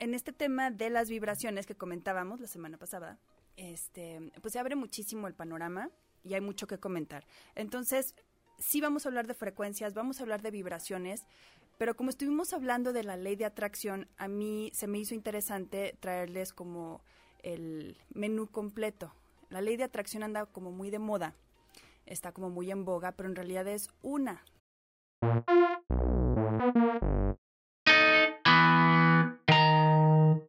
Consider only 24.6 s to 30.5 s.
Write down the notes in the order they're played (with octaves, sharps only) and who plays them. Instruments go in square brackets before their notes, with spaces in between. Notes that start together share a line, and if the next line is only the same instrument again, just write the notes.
[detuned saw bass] A#2
F4
B1
A2
B3
A#3
G1
[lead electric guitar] D#4 A4
E3 B3
D#3 A#5